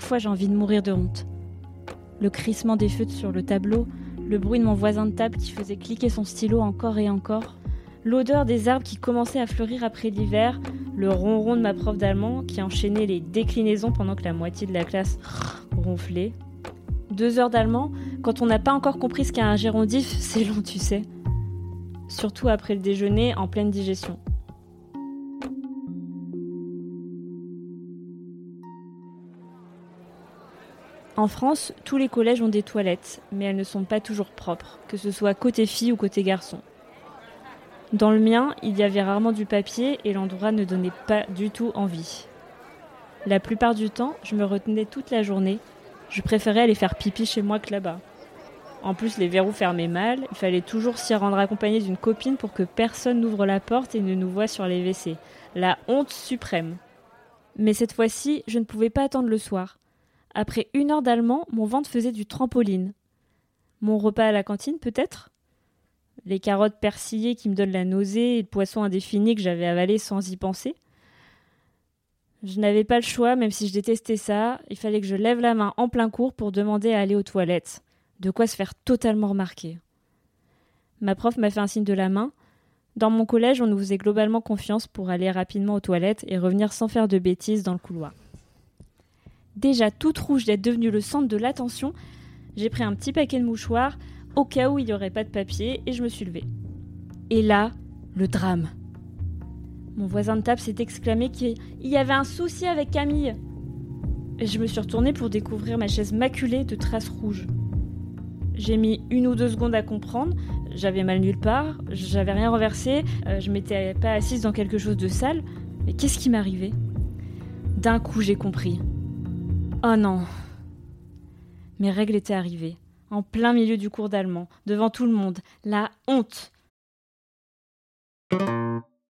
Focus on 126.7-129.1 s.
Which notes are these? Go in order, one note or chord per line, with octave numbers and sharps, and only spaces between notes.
F#3
G3
A#2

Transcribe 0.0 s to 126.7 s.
fois j'ai envie de mourir de honte le crissement des feutres sur le tableau, le bruit de mon voisin de table qui faisait cliquer son stylo encore et encore, l'odeur des arbres qui commençaient à fleurir après l'hiver, le ronron de ma prof d'allemand qui enchaînait les déclinaisons pendant que la moitié de la classe ronflait. Deux heures d'allemand, quand on n'a pas encore compris ce qu'est un gérondif, c'est long, tu sais. surtout après le déjeuner en pleine digestion. En France, tous les collèges ont des toilettes, mais elles ne sont pas toujours propres, que ce soit côté filles ou côté garçons. Dans le mien, il y avait rarement du papier et l'endroit ne donnait pas du tout envie. La plupart du temps, je me retenais toute la journée. Je préférais aller faire pipi chez moi que là-bas. En plus, les verrous fermaient mal, il fallait toujours s'y rendre accompagné d'une copine pour que personne n'ouvre la porte et ne nous voie sur les WC. La honte suprême. Mais cette fois-ci, je ne pouvais pas attendre le soir. Après une heure d'allemand, mon ventre faisait du trampoline. Mon repas à la cantine, peut-être? Les carottes persillées qui me donnent la nausée et le poisson indéfini que j'avais avalé sans y penser? Je n'avais pas le choix, même si je détestais ça, il fallait que je lève la main en plein cours pour demander à aller aux toilettes. De quoi se faire totalement remarquer. Ma prof m'a fait un signe de la main. Dans mon collège, on nous faisait globalement confiance pour aller rapidement aux toilettes et revenir sans faire de bêtises dans le couloir déjà toute rouge d'être devenue le centre de l'attention, j'ai pris un petit paquet de mouchoirs au cas où il n'y aurait pas de papier et je me suis levée. Et là, le drame. Mon voisin de table s'est exclamé qu'il y avait un souci avec Camille. Et je me suis retournée pour découvrir ma chaise maculée de traces rouges. J'ai mis une ou deux secondes à comprendre. J'avais mal nulle part, j'avais rien renversé, euh, je m'étais pas assise dans quelque chose de sale. Mais qu'est-ce qui m'arrivait D'un coup, j'ai compris. Oh non. Mes règles étaient arrivées, en plein milieu du cours d'allemand, devant tout le monde, la honte